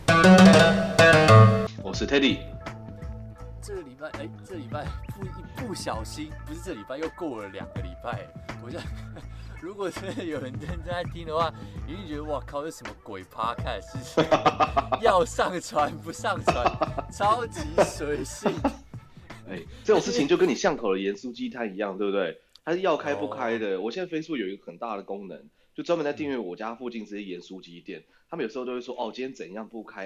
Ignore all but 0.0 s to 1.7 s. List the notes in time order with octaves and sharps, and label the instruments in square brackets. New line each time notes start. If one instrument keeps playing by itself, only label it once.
[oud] E3
F#3
F#3
E3
D#3
E3
E3
D#3
A2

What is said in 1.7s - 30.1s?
我是 Teddy。这个礼拜，哎，这个礼拜不一不小心，不是这礼拜又过了两个礼拜，我想。如果真的有人认真在听的话，一定觉得哇靠，这什么鬼 podcast 要上传不上传，超级随性。哎、欸，这种事情就跟你巷口的盐酥鸡摊一样，对不对？它是要开不开的。Oh. 我现在 Facebook 有一个很大的功能，就专门在订阅我家附近这些盐酥鸡店。他们有时候都会说，哦，今天怎样不开？